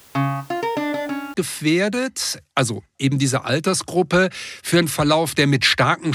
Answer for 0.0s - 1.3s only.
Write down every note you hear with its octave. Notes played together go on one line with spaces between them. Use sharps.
C#3
F4
A#4
D4
D4
C#4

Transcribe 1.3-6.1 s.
gefährdet, also eben diese Altersgruppe, für einen Verlauf, der mit starken